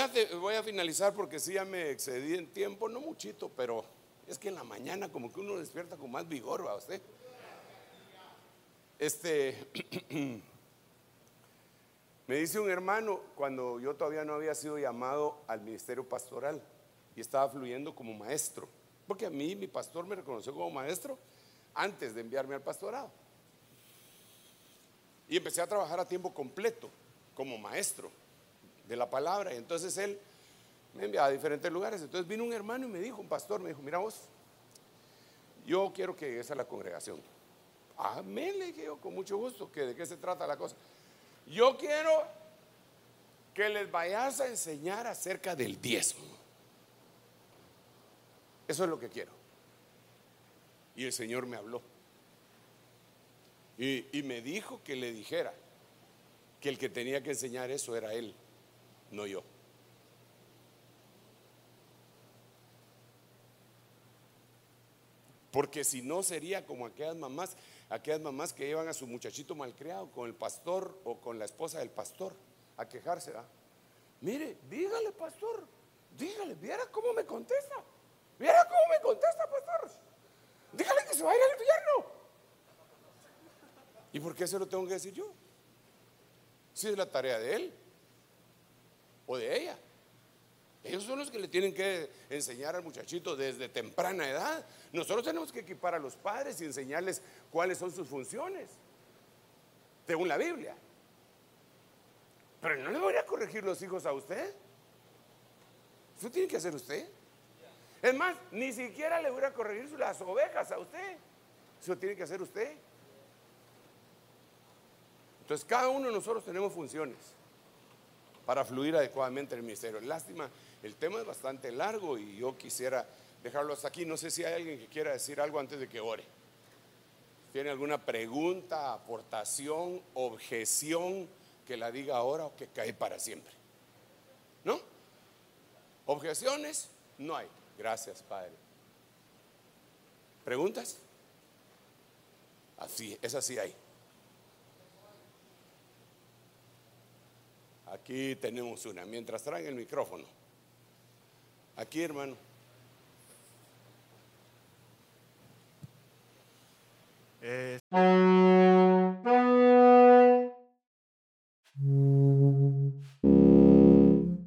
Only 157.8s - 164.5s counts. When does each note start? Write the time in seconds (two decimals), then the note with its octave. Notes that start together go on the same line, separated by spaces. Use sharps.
157.94 F#3
159.26 B3
161.76 C#3
163.24 C#2 F3